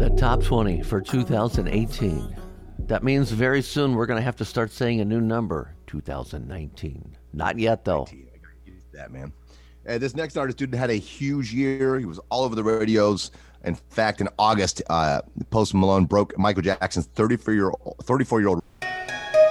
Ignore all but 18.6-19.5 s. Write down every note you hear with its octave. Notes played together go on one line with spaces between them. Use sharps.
F#4
G#5
D#5